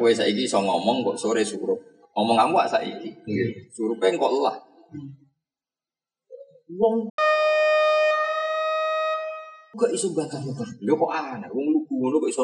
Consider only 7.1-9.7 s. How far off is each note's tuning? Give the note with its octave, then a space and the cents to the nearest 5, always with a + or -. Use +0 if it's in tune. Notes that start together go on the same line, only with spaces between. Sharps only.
D#5 -20
D#5 +20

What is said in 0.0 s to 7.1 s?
kowe saiki iso ngomong kok sore suruh Ngomong kamu saya ini, suruh pengen kok lah. Wong